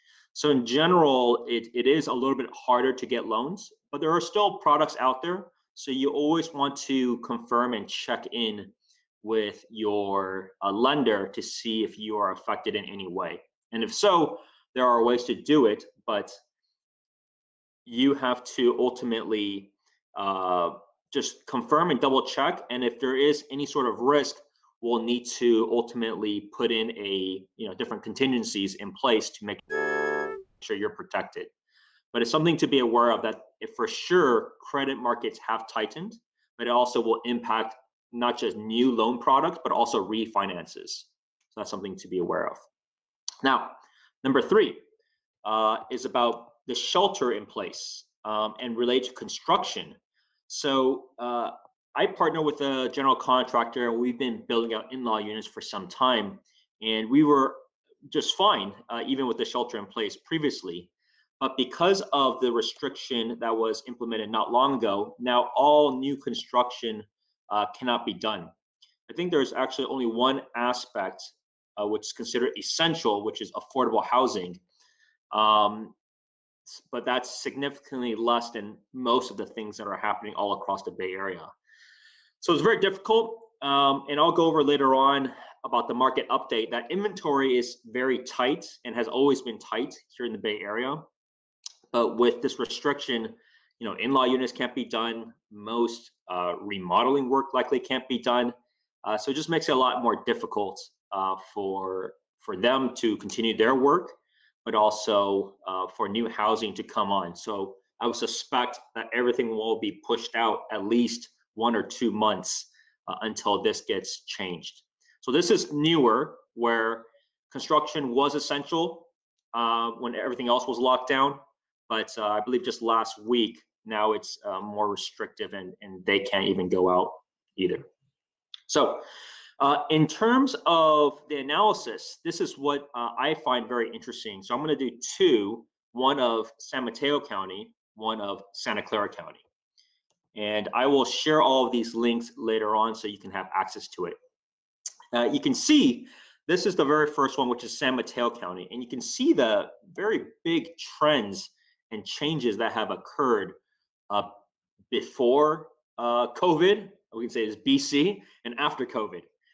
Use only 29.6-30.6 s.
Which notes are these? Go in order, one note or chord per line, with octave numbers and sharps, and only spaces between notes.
D2 G4 A4 G#6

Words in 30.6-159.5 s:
sure you're protected. But it's something to be aware of that for sure credit markets have tightened, but it also will impact not just new loan products but also refinances. So that's something to be aware of. Now, number three uh, is about the shelter in place um, and relate to construction. So uh, I partner with a general contractor. And we've been building out in-law units for some time, and we were just fine, uh, even with the shelter in place previously. But because of the restriction that was implemented not long ago, now all new construction uh, cannot be done. I think there's actually only one aspect uh, which is considered essential, which is affordable housing. Um, but that's significantly less than most of the things that are happening all across the Bay Area. So it's very difficult. Um, and I'll go over later on about the market update. That inventory is very tight and has always been tight here in the Bay Area. But with this restriction, you know, in-law units can't be done. Most uh, remodeling work likely can't be done. Uh, so it just makes it a lot more difficult uh, for for them to continue their work, but also uh, for new housing to come on. So I would suspect that everything will be pushed out at least one or two months uh, until this gets changed. So this is newer, where construction was essential uh, when everything else was locked down. but uh, I believe just last week now it's uh, more restrictive and and they can't even go out either. So. Uh, in terms of the analysis, this is what uh, I find very interesting. So I'm going to do two, one of San Mateo County, one of Santa Clara County. And I will share all of these links later on so you can have access to it. Uh, you can see this is the very first one, which is San Mateo County. And you can see the very big trends and changes that have occurred uh, before uh, COVID, we can say is BC, and after COVID,